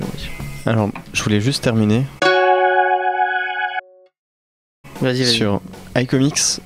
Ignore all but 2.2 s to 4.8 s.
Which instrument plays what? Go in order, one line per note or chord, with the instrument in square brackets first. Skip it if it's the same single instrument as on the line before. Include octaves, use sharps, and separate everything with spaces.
[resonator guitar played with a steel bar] F#4 C#5 [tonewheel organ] F#5 G#5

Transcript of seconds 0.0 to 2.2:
ouais. Alors, je voulais juste terminer